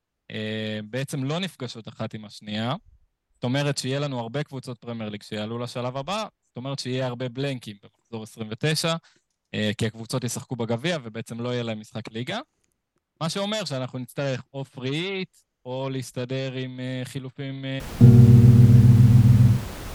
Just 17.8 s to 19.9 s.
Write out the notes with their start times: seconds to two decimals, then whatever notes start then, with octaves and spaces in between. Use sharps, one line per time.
18.01 C2 G#2 B2 A#3